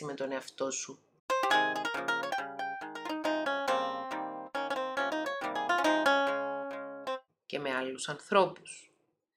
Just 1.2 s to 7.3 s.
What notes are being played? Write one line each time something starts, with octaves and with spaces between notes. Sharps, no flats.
C5
G4
C3 D#3 G#3 G#4
G#4
A#4
C#3 F3 A#3
A#4
C#5
G5
C#3 G3
G5
D#3 G#3
A#4
F4
D#4
C3 F3 G#3 D#4
C#4
C#3 G3 A#3 C4
D#3 G3 A#3
D#3 A#3 C#4
C#4
C4
C3 F3 A#3 C#4
D#4
C#5
C3 D#3 G3 A#3
G#4
F4
C#4
C3 F3 G#3 D#4
C#4
C#3 G#3
C#3 G#3
C4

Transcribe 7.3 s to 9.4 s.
και με άλλους ανθρώπους.